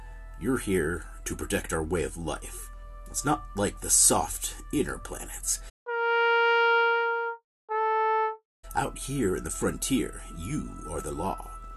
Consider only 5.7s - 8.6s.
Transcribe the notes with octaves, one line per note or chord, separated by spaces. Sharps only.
A#4
A4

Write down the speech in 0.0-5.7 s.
You're here to protect our way of life. It's not like the soft inner planets.